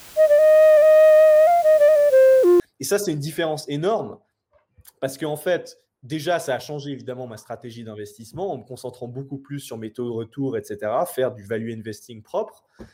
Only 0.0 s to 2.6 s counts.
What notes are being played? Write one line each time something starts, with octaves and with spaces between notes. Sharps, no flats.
D#5
D5
D#5
D5
D#5
F5
D#5
D5
D#5
D5
C5
F4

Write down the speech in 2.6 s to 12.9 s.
Et ça, c'est une différence énorme parce qu'en fait, déjà, ça a changé évidemment ma stratégie d'investissement en me concentrant beaucoup plus sur mes taux de retour, etc., faire du value investing propre.